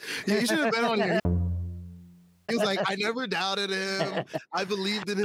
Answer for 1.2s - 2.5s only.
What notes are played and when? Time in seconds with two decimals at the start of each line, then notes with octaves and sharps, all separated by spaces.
1.25 F2